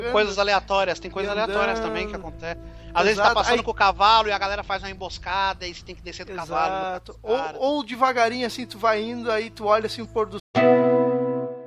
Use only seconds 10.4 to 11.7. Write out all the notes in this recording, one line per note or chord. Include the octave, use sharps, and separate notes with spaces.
C3 B3 E4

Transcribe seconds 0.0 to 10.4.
algumas coisas aleatórias, tem coisas andando. aleatórias também que acontecem. Às vezes tá Exato, passando aí- com o cavalo e a galera faz uma emboscada e você tem que descer do cavalo. Exato. os Ou, ou devagarinho assim, tu vai indo, aí tu olha assim o pôr do